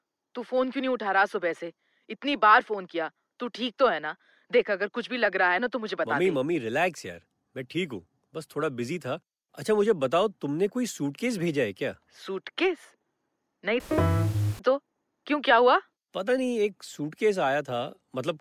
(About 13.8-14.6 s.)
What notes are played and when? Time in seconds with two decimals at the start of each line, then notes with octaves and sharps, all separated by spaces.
13.91 D#4
13.98 F#2 E3 E4
14.16 G#2
14.34 G#2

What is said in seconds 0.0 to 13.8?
तू फ़ोन क्यों नहीं उठा रहा सुबह से? इतनी बार फ़ोन किया। तू ठीक तो है ना? देख अगर कुछ भी लग रहा है ना तो मुझे बता मम्मी मम्मी रिलैक्स यार। मैं ठीक हूँ। बस थोड़ा बिज़ी था। अच्छा मुझे बताओ तुमने कोई सूटकेस भेजा है क्या? सूटकेस? नहीं